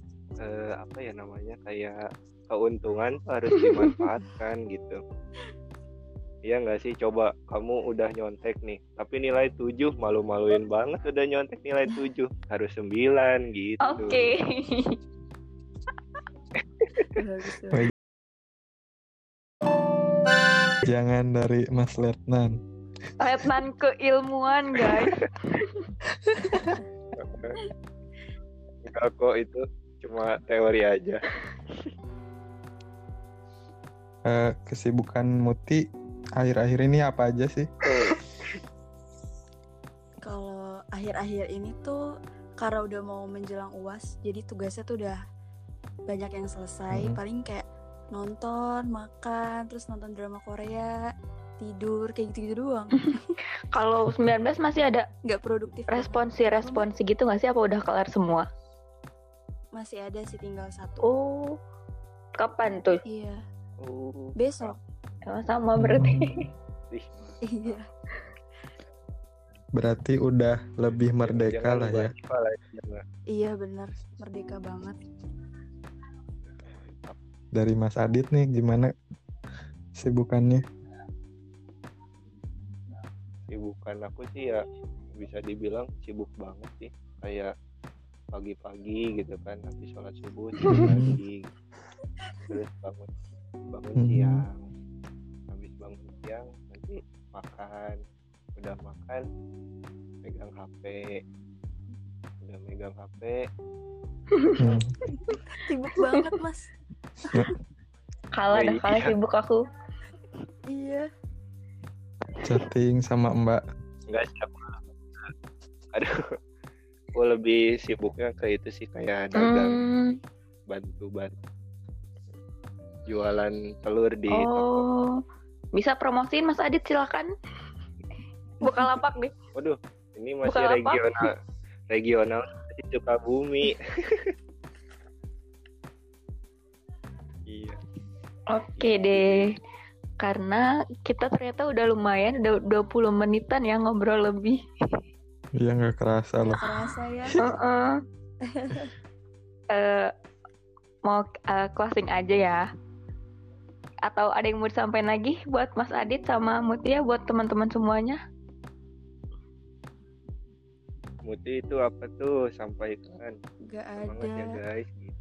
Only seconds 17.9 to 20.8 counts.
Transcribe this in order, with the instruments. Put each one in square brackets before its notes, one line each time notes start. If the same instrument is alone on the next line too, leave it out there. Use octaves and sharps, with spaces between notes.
[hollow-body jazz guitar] B1 E2 A5 [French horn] D5
[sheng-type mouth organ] C5 G5 E6 [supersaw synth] F#6 A6